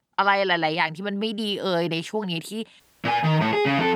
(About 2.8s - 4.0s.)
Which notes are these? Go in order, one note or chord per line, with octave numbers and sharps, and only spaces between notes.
A#2 G#5
D#3
A2
G#4
C#3
F2 A4